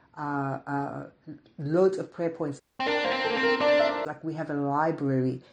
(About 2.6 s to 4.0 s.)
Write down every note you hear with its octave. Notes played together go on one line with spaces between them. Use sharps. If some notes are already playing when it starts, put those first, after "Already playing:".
C4
D4 A#4
A#3 C5
C4
A4
A#3
C4
A#4
D4 D5
E5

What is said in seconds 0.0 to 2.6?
uh, uh, loads of prayer points.